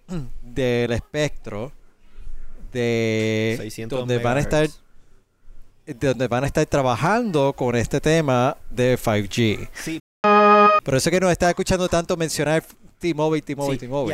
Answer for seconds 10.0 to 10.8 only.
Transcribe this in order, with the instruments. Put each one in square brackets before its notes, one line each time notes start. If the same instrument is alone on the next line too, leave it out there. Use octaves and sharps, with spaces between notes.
[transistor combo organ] G#3 D#5